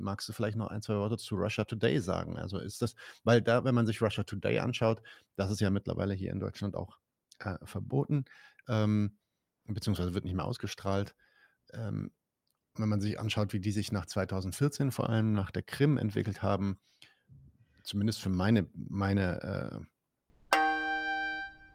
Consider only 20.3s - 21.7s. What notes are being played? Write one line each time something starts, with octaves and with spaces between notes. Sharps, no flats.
D#3 G5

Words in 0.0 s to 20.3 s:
magst du vielleicht noch ein, zwei Worte zu Russia Today sagen? Also ist das, weil da, wenn man sich Russia Today anschaut, das ist ja mittlerweile hier in Deutschland auch äh, verboten, ähm, beziehungsweise wird nicht mehr ausgestrahlt ähm, wenn man sich anschaut, wie die sich nach 2014 vor allem nach der Krim entwickelt haben, zumindest für meine, meine äh,